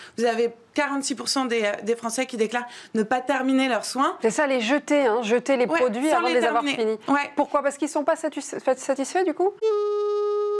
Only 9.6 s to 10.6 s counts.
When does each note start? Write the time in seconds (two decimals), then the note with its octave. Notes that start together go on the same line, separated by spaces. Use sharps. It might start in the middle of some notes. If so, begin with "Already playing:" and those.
9.62 A4
9.71 G#4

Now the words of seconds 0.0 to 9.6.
Vous avez 46% des, des, Français qui déclarent ne pas terminer leurs soins. C'est ça, les jeter, hein, jeter les produits avant de les avoir finis. Ouais. Pourquoi? Parce qu'ils ne sont pas satisfaits du coup?